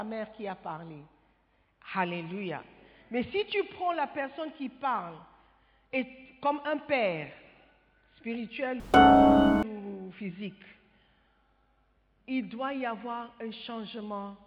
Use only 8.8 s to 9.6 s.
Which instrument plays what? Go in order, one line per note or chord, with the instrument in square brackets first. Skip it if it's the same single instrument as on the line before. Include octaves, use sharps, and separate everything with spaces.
[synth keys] C#2 G3 [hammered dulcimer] G#2 A3 [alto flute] C#4 [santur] F#5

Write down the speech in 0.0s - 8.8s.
mère qui a parlé. Alléluia. Mais si tu prends la personne qui parle et comme un père, spirituel